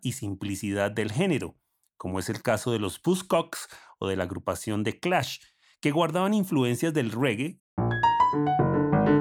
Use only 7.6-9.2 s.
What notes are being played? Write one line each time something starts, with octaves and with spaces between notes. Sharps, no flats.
A#1
G#6
A#5
B5
D3
F#5
F#1
D3
G#1
D3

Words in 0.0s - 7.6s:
y simplicidad del género, como es el caso de los Buzzcocks o de la agrupación de Clash, que guardaban influencias del reggae